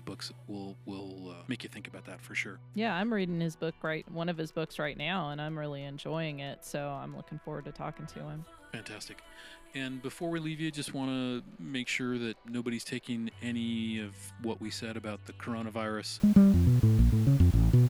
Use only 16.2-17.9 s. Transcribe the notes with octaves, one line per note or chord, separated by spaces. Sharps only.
G#3
G3
F2
B2
A2
A#1
A2
C#3
F2
A1
B2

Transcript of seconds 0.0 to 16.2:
books will will uh, make you think about that for sure. Yeah, I'm reading his book right, one of his books right now, and I'm really enjoying it. So I'm looking forward to talking to him. Fantastic. And before we leave you, just want to make sure that nobody's taking any of what we said about the coronavirus